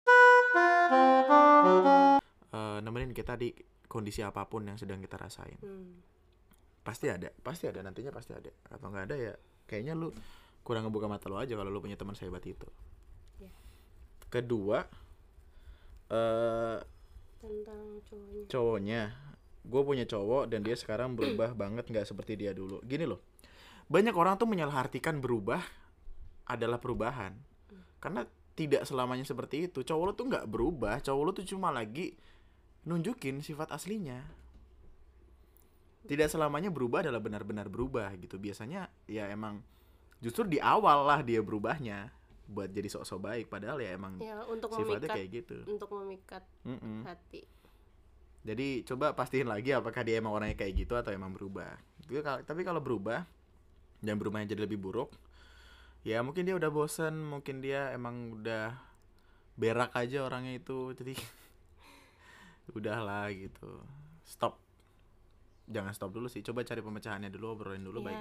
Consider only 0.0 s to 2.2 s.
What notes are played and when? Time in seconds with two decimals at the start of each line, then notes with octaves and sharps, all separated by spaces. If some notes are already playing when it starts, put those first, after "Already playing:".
0.08 B4
0.55 F4
0.91 C4
1.29 D4
1.63 F#3
1.84 C#4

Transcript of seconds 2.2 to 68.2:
eh, nemenin kita di kondisi apa pun yang sedang kita rasain. Hmm. Pasti ada, pasti ada nantinya pasti ada. Atau nggak ada ya kayaknya lu kurang ngebuka mata lu aja kalau lu punya teman sehebat itu. Ya. Kedua, eh tentang cowoknya cowoknya, gue punya cowok dan dia sekarang berubah banget nggak seperti dia dulu. Gini loh, banyak orang tuh menyalahartikan berubah adalah perubahan, karena tidak selamanya seperti itu. Cowok lo tuh nggak berubah, cowok lo tuh cuma lagi nunjukin sifat aslinya. Tidak selamanya berubah adalah benar-benar berubah gitu. Biasanya ya emang justru di awal lah dia berubahnya buat jadi sok-sok baik padahal ya emang ya untuk sifatnya memikat kayak gitu. untuk memikat Mm-mm. hati Jadi coba pastiin lagi apakah dia emang orangnya kayak gitu atau emang berubah. Tapi kalau- Tapi kalau berubah dan berubahnya jadi lebih buruk, ya mungkin dia udah bosen, mungkin dia emang udah berak aja orangnya itu. Jadi udahlah gitu. Stop. Jangan stop dulu sih. Coba cari pemecahannya dulu, obrolin dulu Iya.